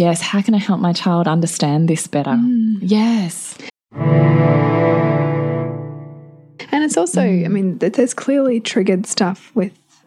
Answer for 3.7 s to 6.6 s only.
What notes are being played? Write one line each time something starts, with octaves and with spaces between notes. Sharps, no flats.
A#2 D3 E3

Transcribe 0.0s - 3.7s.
Yes. How can I help my child understand this better? Mm. Yes.